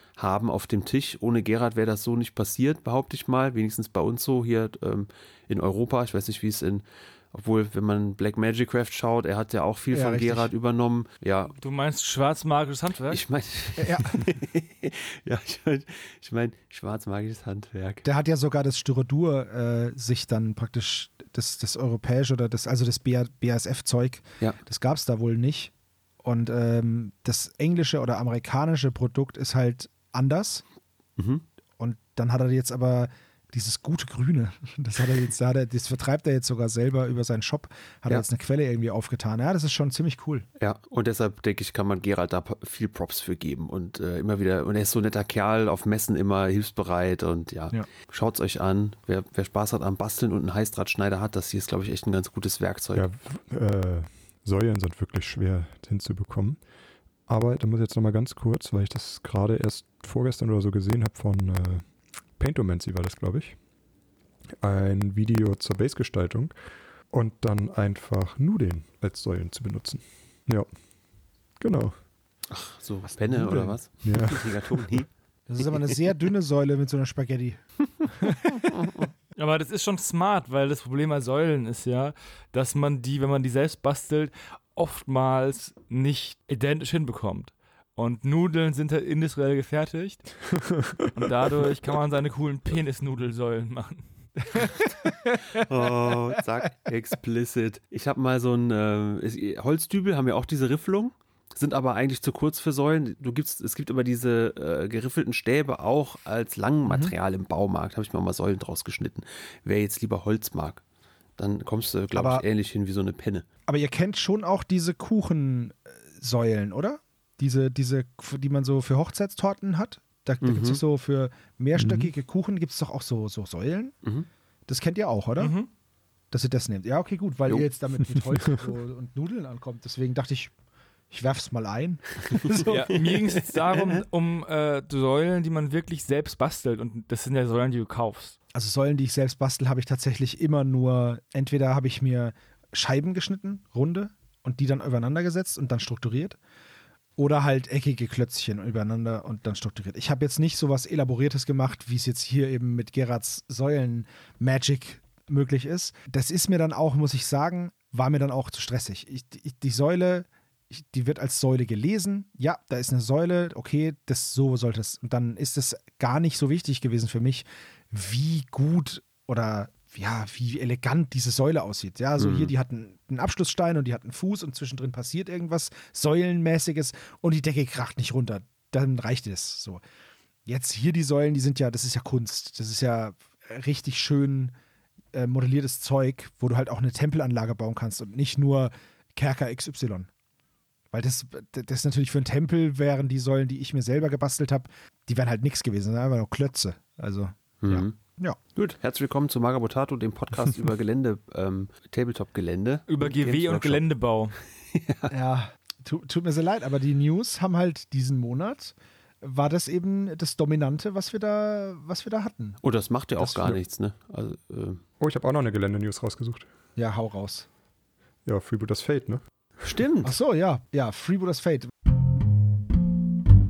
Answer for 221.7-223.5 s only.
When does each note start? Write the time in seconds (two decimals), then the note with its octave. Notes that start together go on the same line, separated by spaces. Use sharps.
221.86 F2 C3
222.21 G#2
222.70 F3 A#3
223.26 G1 F#2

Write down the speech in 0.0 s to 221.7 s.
haben auf dem Tisch. Ohne Gerard wäre das so nicht passiert, behaupte ich mal. Wenigstens bei uns so hier ähm, in Europa. Ich weiß nicht, wie es in, obwohl, wenn man Black Magic Craft schaut, er hat ja auch viel ja, von richtig. Gerard übernommen. Ja. Du meinst schwarzmagisches Handwerk? Ich meine, ja. ja, ich meine ich mein, schwarzmagisches Handwerk. Der hat ja sogar das Styrodur äh, sich dann praktisch, das, das europäische oder das, also das BASF-Zeug, ja. das gab es da wohl nicht. Und ähm, das englische oder amerikanische Produkt ist halt anders. Mhm. Und dann hat er jetzt aber dieses gute Grüne, das hat er jetzt, da das vertreibt er jetzt sogar selber über seinen Shop, hat ja. er jetzt eine Quelle irgendwie aufgetan. Ja, das ist schon ziemlich cool. Ja, und deshalb denke ich, kann man Gerald da viel Props für geben und äh, immer wieder, und er ist so ein netter Kerl, auf Messen immer hilfsbereit und ja, ja. schaut's euch an. Wer, wer Spaß hat am Basteln und einen Heißdrahtschneider hat, das hier ist, glaube ich, echt ein ganz gutes Werkzeug. Ja, äh, Säulen sind wirklich schwer hinzubekommen. Aber da muss ich jetzt nochmal ganz kurz, weil ich das gerade erst vorgestern oder so gesehen habe von äh, Paintomancy war das, glaube ich. Ein Video zur Base-Gestaltung und dann einfach Nudeln als Säulen zu benutzen. Ja, genau. Ach, so was Penne Nudeln. oder was? Ja. Das ist aber eine sehr dünne Säule mit so einer Spaghetti. Aber das ist schon smart, weil das Problem bei Säulen ist ja, dass man die, wenn man die selbst bastelt, oftmals nicht identisch hinbekommt. Und Nudeln sind halt industriell gefertigt. und dadurch kann man seine coolen Penisnudelsäulen machen. oh, zack, explicit. Ich habe mal so ein äh, Holzdübel, haben ja auch diese Rifflung sind aber eigentlich zu kurz für Säulen. Du gibst, es gibt immer diese äh, geriffelten Stäbe auch als Langmaterial mhm. im Baumarkt. Habe ich mir mal Säulen draus geschnitten. Wer jetzt lieber Holz mag, dann kommst du, glaube ich, ähnlich hin wie so eine Penne. Aber ihr kennt schon auch diese Kuchensäulen, oder? Diese, diese, die man so für Hochzeitstorten hat. Da, da mhm. gibt es so für mehrstöckige mhm. Kuchen gibt es doch auch so, so Säulen. Mhm. Das kennt ihr auch, oder? Mhm. Dass ihr das nehmt. Ja, okay, gut, weil jo. ihr jetzt damit mit Holz und, Nudeln ankommt. Deswegen dachte ich, ich werf's mal ein. so. ja, mir ging es darum, um äh, Säulen, die man wirklich selbst bastelt. Und das sind ja Säulen, die du kaufst. Also Säulen, die ich selbst bastel, habe ich tatsächlich immer nur, entweder habe ich mir Scheiben geschnitten, runde, und die dann übereinander gesetzt und dann strukturiert. Oder halt eckige Klötzchen übereinander und dann strukturiert. Ich habe jetzt nicht so was Elaboriertes gemacht, wie es jetzt hier eben mit Gerards Säulen-Magic möglich ist. Das ist mir dann auch, muss ich sagen, war mir dann auch zu stressig. Ich, die, die Säule die wird als Säule gelesen. Ja, da ist eine Säule, okay, das so sollte es. Und dann ist es gar nicht so wichtig gewesen für mich, wie gut oder ja, wie elegant diese Säule aussieht. Ja, so mhm. hier, die hat einen, einen, Abschlussstein und die hat einen Fuß und zwischendrin passiert irgendwas Säulenmäßiges und die Decke kracht nicht runter. Dann reicht es so. Jetzt hier die Säulen, die sind ja, das ist ja Kunst. Das ist ja richtig schön äh, modelliertes Zeug, wo du halt auch eine Tempelanlage bauen kannst und nicht nur Kerker XY. Weil das, das natürlich für einen Tempel wären die Säulen, die ich mir selber gebastelt habe, die wären halt nichts gewesen, einfach nur Klötze. Also, mhm. ja. ja. Gut, herzlich willkommen zu Magabotato, dem Podcast über Gelände, ähm, Tabletop-Gelände. Über GW und Geländebau. ja, ja tu, tut mir sehr leid, aber die News haben halt diesen Monat war das eben das Dominante, was wir da, was wir da hatten. Oh, das macht ja auch das gar nichts, ne? Also, äh oh, ich habe auch noch eine Gelände-News rausgesucht. Ja, hau raus. Ja, Freebooters Fate, ne? Stimmt. Ach so, ja. Ja, Freebooters Fate.